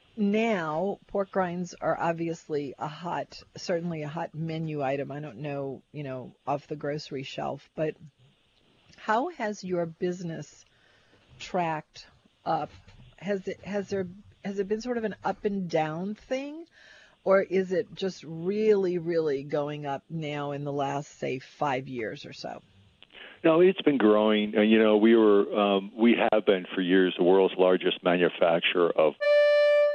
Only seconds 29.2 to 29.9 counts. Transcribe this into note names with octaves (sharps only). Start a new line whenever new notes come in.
D5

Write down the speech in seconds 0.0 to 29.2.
now pork rinds are obviously a hot, certainly a hot menu item. I don't know, you know, off the grocery shelf, but how has your business tracked up. Has it has there has it been sort of an up and down thing, or is it just really really going up now in the last say five years or so? No, it's been growing. You know, we were um, we have been for years the world's largest manufacturer of